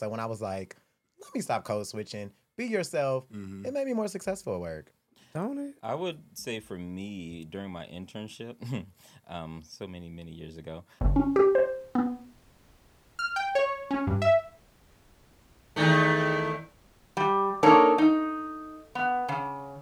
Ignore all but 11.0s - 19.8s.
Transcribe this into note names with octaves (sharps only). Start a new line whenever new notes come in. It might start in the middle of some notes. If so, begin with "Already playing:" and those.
G1
C#4
G4
C5
B3
F6
G5
C#5
C#4
G2
E5
E2 D#3 A3
G3
A#3 D4 D#4 A4 A#4 C#5
D#4
B3
C#3